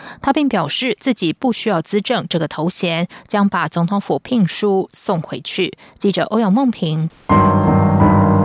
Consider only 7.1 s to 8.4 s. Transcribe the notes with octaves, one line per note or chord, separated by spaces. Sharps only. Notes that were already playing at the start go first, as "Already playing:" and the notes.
G#1 G2 D#3 F#3 C6
G#1 G2 D#3 F#3
G#1 G2 D#3 F#3 B5